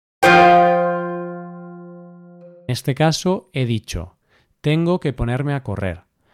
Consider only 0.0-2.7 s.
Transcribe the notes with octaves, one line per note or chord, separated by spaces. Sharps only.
F3 F4 C5 G5